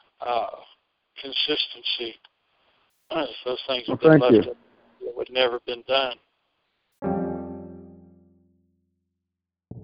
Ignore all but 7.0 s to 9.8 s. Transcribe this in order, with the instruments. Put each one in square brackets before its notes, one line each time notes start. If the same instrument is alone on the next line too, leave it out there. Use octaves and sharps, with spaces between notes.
[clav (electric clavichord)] F2 G3 C#4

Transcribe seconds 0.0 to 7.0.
uh, consistency. Those things Well, have been left you. it would never have been done.